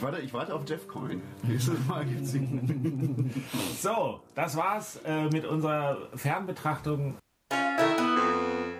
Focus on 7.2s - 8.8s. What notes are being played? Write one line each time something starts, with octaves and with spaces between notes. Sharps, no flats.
C#4 F4 F5
D#3 A3 E4 E5
B3
F2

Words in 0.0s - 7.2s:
warte, ich warte auf Jeff Coin. Nächstes Mal gibt's ihn. So, das war's äh, mit unserer Fernbetrachtung